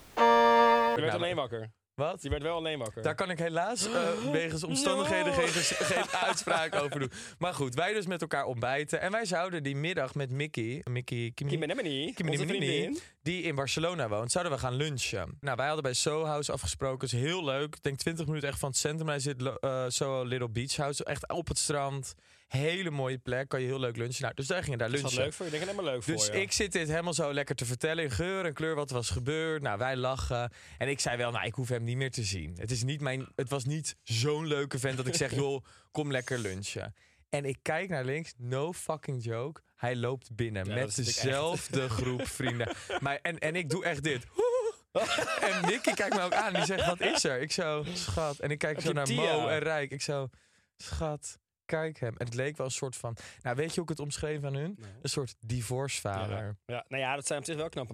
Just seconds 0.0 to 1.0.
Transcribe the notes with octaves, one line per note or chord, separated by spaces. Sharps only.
A#3 D5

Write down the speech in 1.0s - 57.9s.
Je werd Nou, alleen wakker. Wat? Je werd wel alleen wakker. Daar kan ik helaas eh, wegens omstandigheden No. geen, geen uitspraak over doen. Maar goed, wij dus met elkaar ontbijten. En wij zouden die middag met Mickey, Mickey Kimi, Kim. Die in Barcelona woont, zouden we gaan lunchen. Nou, wij hadden bij Soho House afgesproken. is heel leuk. Ik denk 20 minuten echt van het centrum. Hij zit eh Soho Little Beach House. Echt op het strand. Hele mooie plek. Kan je heel leuk lunchen. Nou, dus wij gingen daar Is dat lunchen. leuk voor je? Ik denk helemaal leuk Dus voor je. ik zit dit helemaal zo lekker te vertellen in geur en kleur wat er was gebeurd. Nou, wij lachen. En ik zei wel, nou, ik hoef hem niet meer te zien. Het, is niet mijn, het was niet zo'n leuke vent dat ik zeg, joh, kom lekker lunchen. En ik kijk naar links, no fucking joke. Hij loopt binnen Ja, met dezelfde groep vrienden. Maar, en, en ik doe echt dit. En Nicky kijkt me ook aan. Die zegt, wat is er? Ik zo, schat. En ik kijk Heb zo naar? Mo en Rijk. Ik zo, schat, kijk hem. Het leek wel een soort van... Nou, weet je hoe ik het omschreef aan hun? Een soort divorcevader. ja. ja, nou ja, dat zijn op zich wel knap.